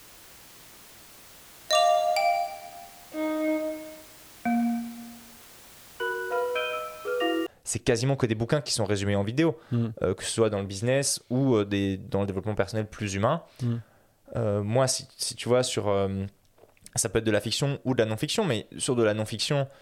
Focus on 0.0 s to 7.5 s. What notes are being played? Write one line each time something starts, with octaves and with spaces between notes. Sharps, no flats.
D#5 F5 D6 F7
G5
D#4
A#3
F#4 A#4 B5 F#6 F#7
B4 F5 B5 F6
D#5 E6 G6 D7 D#7 G7
E6
G#4 B4 F6
E4 F#4 F5 D6 A#6 F7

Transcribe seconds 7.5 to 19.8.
c'est quasiment que des bouquins qui sont résumés en vidéo, Mm. euh, que ce soit dans le business ou des, dans le développement personnel plus humain. Mm. Euh, moi, si, tu vois, sur. euh, ça peut être de la fiction ou de la non-fiction, mais sur de la non-fiction,